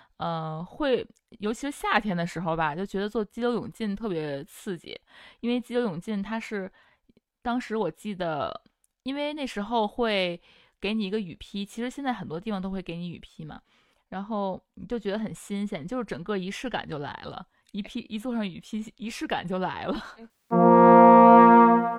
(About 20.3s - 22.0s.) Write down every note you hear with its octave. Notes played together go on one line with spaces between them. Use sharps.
F3 A#3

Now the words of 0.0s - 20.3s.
嗯，会，尤其是夏天的时候吧，就觉得做激流勇进特别刺激，因为激流勇进它是，当时我记得，因为那时候会给你一个雨披，其实现在很多地方都会给你雨披嘛，然后你就觉得很新鲜，就是整个仪式感就来了，一披一坐上雨披，仪式感就来了。